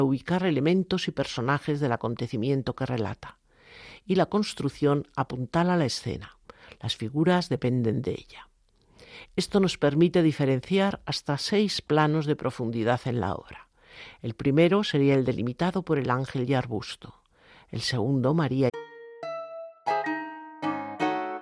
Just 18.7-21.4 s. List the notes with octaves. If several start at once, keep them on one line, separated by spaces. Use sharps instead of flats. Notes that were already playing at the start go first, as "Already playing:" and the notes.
A#4
E5
G#4 C5 C#5 E5 G#5 A#5
D#4
G#2 C#4 D#4
A3 D#4 F#4 A4 C#5 F#5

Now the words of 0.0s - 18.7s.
ubicar elementos y personajes del acontecimiento que relata, y la construcción apuntala la escena. Las figuras dependen de ella. Esto nos permite diferenciar hasta seis planos de profundidad en la obra. El primero sería el delimitado por el ángel y arbusto, el segundo María